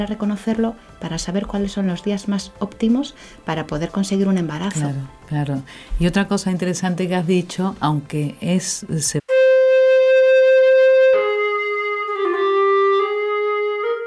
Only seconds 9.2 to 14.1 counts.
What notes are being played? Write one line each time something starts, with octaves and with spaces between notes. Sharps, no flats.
C5
G#4
G#4
G4
F4
G4
G#4
A#4